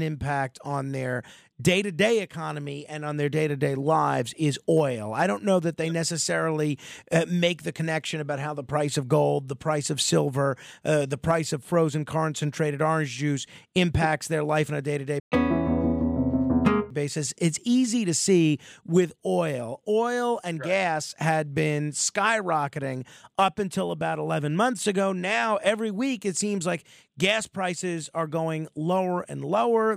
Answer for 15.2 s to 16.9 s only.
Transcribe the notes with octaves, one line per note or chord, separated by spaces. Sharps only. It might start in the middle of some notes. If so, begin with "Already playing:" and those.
E2 B3 C#4
E3
E2
E2
E2
C3
C3
E2
G#3 A#3